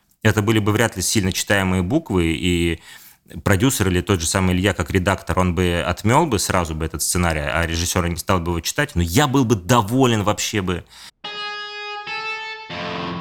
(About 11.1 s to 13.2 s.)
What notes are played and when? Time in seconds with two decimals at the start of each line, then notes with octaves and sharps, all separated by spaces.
11.25 G#4
12.07 A4
12.70 F2 A2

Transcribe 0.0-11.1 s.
Это были бы вряд ли сильно читаемые буквы, и продюсер или тот же самый Илья, как редактор, он бы отмел бы сразу бы этот сценарий, а режиссер не стал бы его читать, но я был бы доволен вообще бы.